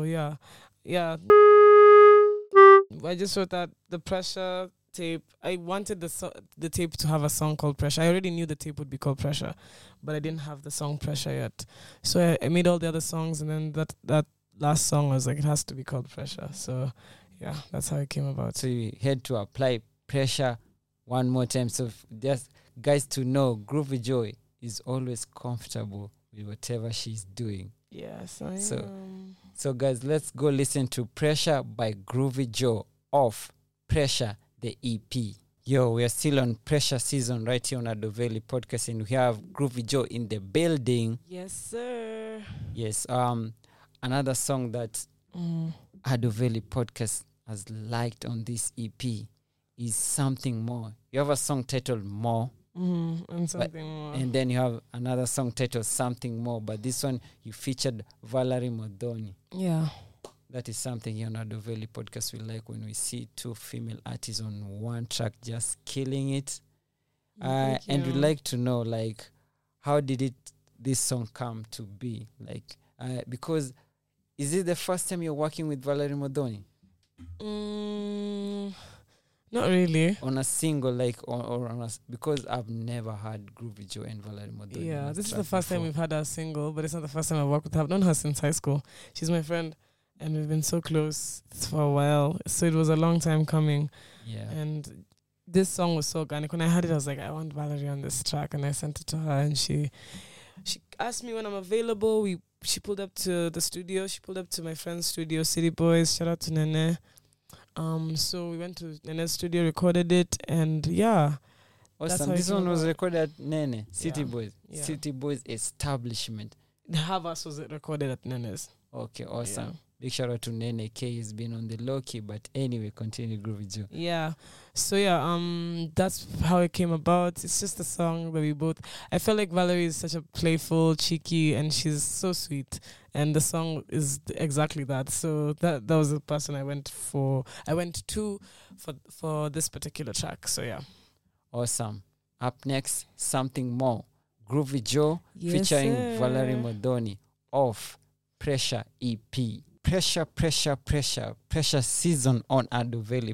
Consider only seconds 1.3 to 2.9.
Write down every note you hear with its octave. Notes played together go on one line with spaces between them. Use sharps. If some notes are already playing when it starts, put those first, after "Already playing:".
Already playing: G#4
G4